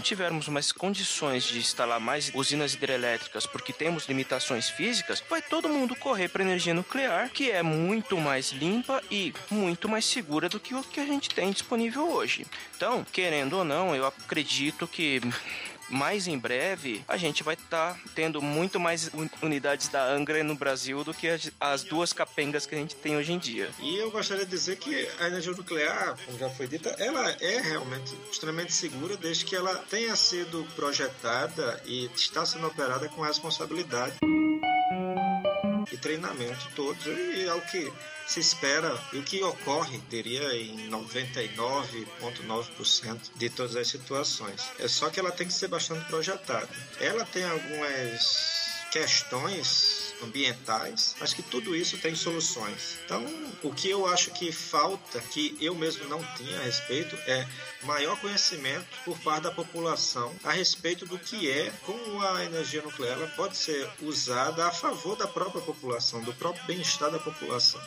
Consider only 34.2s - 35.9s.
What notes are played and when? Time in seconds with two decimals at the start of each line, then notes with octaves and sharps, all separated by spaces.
34.23 D#4
34.63 F#5
34.91 F#3
35.17 G5
35.45 D5
35.64 G#3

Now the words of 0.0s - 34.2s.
tivermos mais condições de instalar mais usinas hidrelétricas porque temos limitações físicas, vai todo mundo correr para energia nuclear, que é muito mais limpa e muito mais segura do que o que a gente tem disponível hoje. Então, querendo ou não, eu acredito que mais em breve a gente vai estar tá tendo muito mais unidades da Angra no Brasil do que as, as, duas capengas que a gente tem hoje em dia. E eu gostaria de dizer que a energia nuclear, como já foi dita, ela é realmente extremamente segura desde que ela tenha sido projetada e está sendo operada com responsabilidade